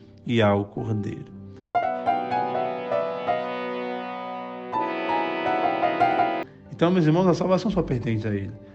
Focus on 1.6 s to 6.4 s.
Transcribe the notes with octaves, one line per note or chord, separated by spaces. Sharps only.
F5
B2 F#3 B3 E5 F#5
F5 G5
F#5 G#5
E5 F#5
D5 E5
D#5 F5
F2 C#3 F#3 B3 E4 A5 B5
G#5 A#5
E5 F#5
F5 G5
D#5 F5
F5 G5
F#5
F5 G5